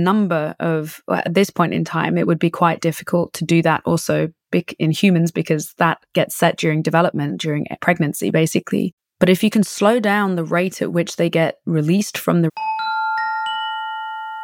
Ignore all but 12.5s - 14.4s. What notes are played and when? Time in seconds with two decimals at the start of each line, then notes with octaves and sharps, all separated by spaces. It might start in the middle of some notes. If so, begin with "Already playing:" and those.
12.57 A5
12.79 F6
13.18 A#6
13.46 F#7